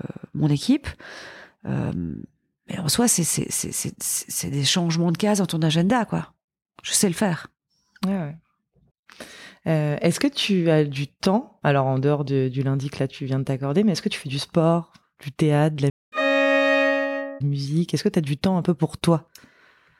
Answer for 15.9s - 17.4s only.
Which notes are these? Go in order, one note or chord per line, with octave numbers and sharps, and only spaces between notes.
C#4 D#5